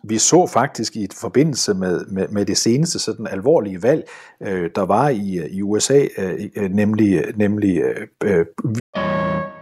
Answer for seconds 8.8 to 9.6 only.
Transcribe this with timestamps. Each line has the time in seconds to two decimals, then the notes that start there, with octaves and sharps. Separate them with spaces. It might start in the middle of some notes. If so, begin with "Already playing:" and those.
8.95 E2 G3 C#5 D#5